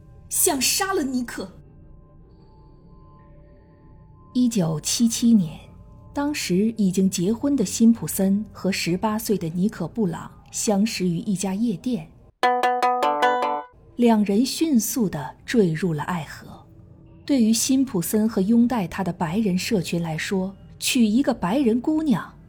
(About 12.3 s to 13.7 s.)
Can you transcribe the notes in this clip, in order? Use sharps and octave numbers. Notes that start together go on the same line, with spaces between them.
B3
B3
B3
D3
B3 B4
D3